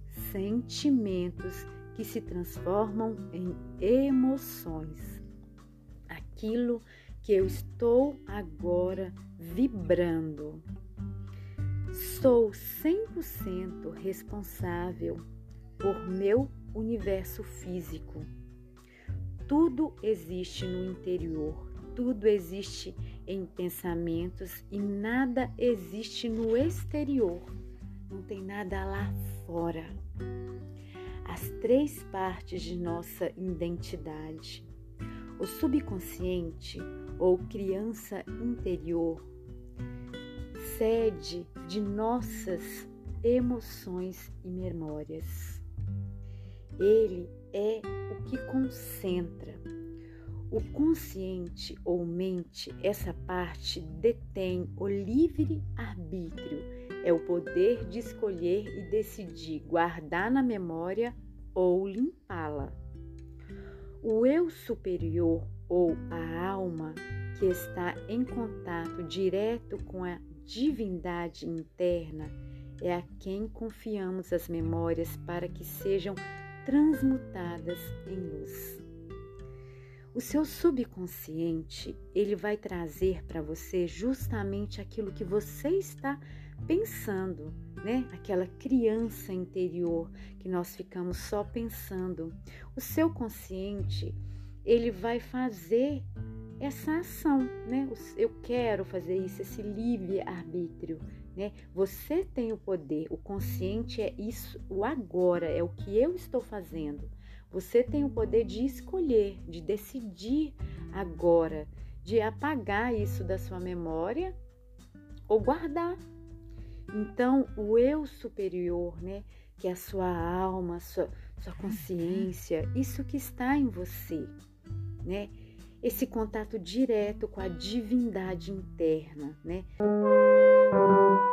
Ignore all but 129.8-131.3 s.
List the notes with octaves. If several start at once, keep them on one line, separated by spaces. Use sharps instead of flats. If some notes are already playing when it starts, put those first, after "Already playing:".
Already playing: G#3
C5
G3 B4
G3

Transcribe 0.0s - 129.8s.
sentimentos que se transformam em emoções. Aquilo que eu estou agora vibrando. Sou 100% responsável por meu universo físico. Tudo existe no interior, tudo existe em pensamentos e nada existe no exterior. Não tem nada lá fora. As três partes de nossa identidade. O subconsciente ou criança interior sede de nossas emoções e memórias. Ele é o que concentra. O consciente ou mente, essa parte detém o livre arbítrio, é o poder de escolher e decidir guardar na memória ou limpá-la. O eu superior ou a alma que está em contato direto com a divindade interna é a quem confiamos as memórias para que sejam transmutadas em luz. O seu subconsciente, ele vai trazer para você justamente aquilo que você está pensando, né? Aquela criança interior que nós ficamos só pensando. O seu consciente, ele vai fazer essa ação, né? Eu quero fazer isso, esse livre arbítrio, né? Você tem o poder, o consciente é isso, o agora, é o que eu estou fazendo. Você tem o poder de escolher, de decidir agora, de apagar isso da sua memória ou guardar. Então, o eu superior, né? Que é a sua alma, sua, sua consciência, isso que está em você, né? esse contato direto com a divindade interna, né?